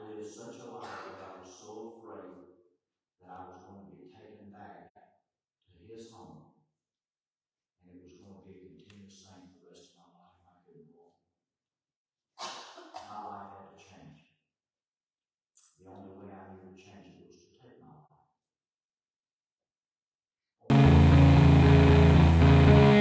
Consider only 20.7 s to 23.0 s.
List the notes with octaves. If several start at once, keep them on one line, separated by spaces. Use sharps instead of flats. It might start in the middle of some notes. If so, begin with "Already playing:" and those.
Already playing: C#3 A3
E2
C#3
E2
C#3
E2
E2
C#3
C#3 G#3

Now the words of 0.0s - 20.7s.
lived such a life that I was so afraid that I was going to be taken back to his home. And it was going to be a continuous thing for the rest of my life. I couldn't go on. My life had to change. The only way I knew to change it was to take my life. I